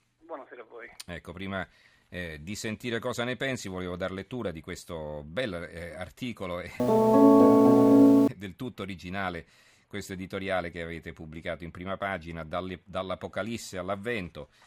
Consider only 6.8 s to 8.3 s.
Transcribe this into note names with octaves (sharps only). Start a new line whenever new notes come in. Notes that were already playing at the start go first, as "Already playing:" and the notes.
Already playing: B2
A3
C#4
B2
B2
C#4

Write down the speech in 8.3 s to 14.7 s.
del tutto originale, questo editoriale che avete pubblicato in prima pagina, dall'Apocalisse all'Avvento,